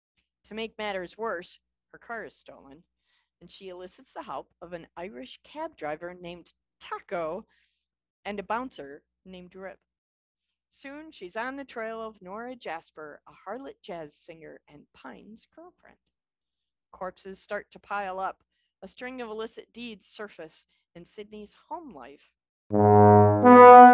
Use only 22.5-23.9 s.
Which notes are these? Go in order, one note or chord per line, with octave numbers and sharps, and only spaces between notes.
G#2
B3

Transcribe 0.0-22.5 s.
To make matters worse, her car is stolen, and she elicits the help of an Irish cab driver named Taco and a bouncer named Rip. Soon she's on the trail of Nora Jasper, a harlot jazz singer and Pine's girlfriend. Corpses start to pile up, a string of illicit deeds surface, and Sydney's home life